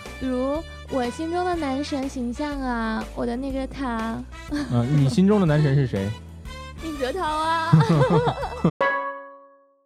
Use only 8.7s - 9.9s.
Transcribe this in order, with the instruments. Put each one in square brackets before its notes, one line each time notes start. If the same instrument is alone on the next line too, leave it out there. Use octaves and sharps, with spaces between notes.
[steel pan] C#5 B5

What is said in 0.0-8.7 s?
比如我心中的男神形象啊，我的那个他，嗯、你心中的男神是谁？宁泽涛啊，